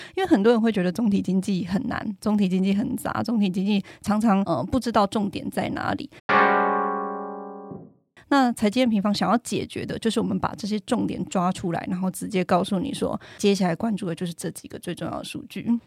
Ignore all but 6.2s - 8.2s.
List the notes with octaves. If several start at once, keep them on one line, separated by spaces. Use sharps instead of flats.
G3 G#3 C#4 F#4 C5 D5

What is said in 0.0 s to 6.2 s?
因为很多人会觉得总体经济很难，总体经济很杂，总体经济常常呃不知道重点在哪里。